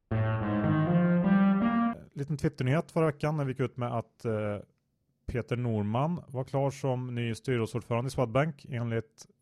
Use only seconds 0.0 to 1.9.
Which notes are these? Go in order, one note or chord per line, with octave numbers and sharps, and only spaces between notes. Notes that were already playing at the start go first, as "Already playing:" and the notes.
A2
G#2
D#3
F3
G3
A#3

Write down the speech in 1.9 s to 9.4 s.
liten Twitternyhet förra veckan när vi gick ut med att eh, Peter Norman var klar som ny styrelseordförande i Swedbank enligt